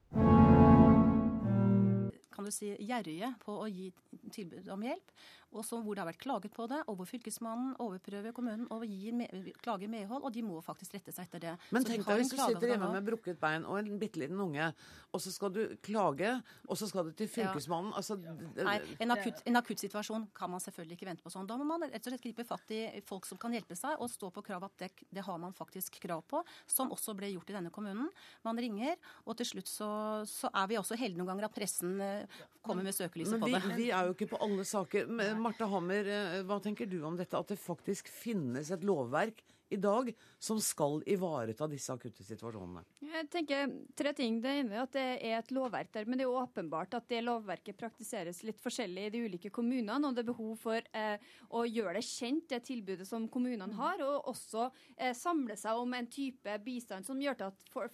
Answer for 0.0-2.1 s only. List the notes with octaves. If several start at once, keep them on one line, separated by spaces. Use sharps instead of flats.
F#1 E2 F3 A3 B3 C#4
A#2 G3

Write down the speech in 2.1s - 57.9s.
kan du si, gjerrige på å gi tilbud om hjelp, og hvor det har vært klaget på det, og hvor Fylkesmannen overprøver kommunen og gir med, klager medhold, og de må faktisk rette seg etter det. Men tenk deg hvis du sitter hjemme med brukket bein og en bitte liten unge, og så skal du klage, og så skal du til Fylkesmannen. Altså, Nei, en akutt, en akutt situasjon kan man selvfølgelig ikke vente på sånn. Da må man rett og slett gripe fatt i folk som kan hjelpe seg, og stå på krav at det, det har man faktisk krav på, som også ble gjort i denne kommunen. Man ringer, og til slutt så, så er vi også heldige noen ganger at pressen eh, kommer med søkelyset på det. Men vi er jo ikke på alle saker. Marte Hammer, eh, hva tenker du om dette? At det faktisk finnes et lovverk i dag som skal ivareta disse akutte situasjonene? Jeg tenker tre ting. Det ene er at det er et lovverk der, men det er åpenbart at det lovverket praktiseres litt forskjellig i de ulike kommunene. Og det er behov for eh, å gjøre det kjent, det tilbudet som kommunene har, og også eh, samle seg om en type bistand som gjør til at